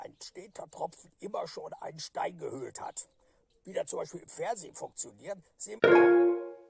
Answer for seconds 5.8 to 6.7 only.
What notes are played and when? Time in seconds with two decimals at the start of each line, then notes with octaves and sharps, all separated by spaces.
5.84 A#4
5.88 F4
5.91 C#5
5.95 G#5